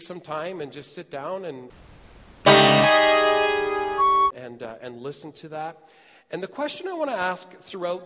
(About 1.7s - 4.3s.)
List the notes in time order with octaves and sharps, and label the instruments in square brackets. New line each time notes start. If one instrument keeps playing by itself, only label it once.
[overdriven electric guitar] C#2 D3 [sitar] G3 A3 D#4 [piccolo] D#5
[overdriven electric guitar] G#4
[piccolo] C#6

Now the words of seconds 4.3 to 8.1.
and, uh, and listen to that. And the question I want to ask throughout